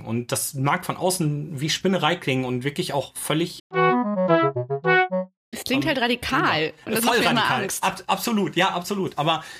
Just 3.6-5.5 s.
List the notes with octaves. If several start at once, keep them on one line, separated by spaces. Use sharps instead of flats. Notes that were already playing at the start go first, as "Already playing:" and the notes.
E3 F#4
B3
G#3
F#3
E3 E4
C#3
B2
C#3
E3 F#4
F#3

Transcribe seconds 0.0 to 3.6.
Und das mag von außen wie Spinnerei klingen und wirklich auch völlig.